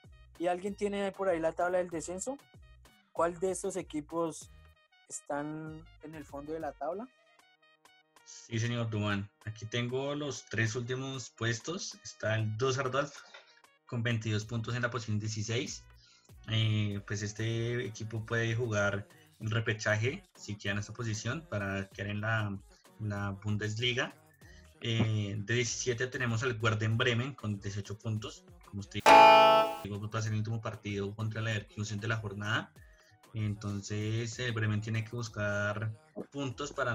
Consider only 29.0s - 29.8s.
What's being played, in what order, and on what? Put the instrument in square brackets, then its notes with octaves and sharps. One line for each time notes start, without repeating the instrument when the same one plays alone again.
[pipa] C#3 E3 A3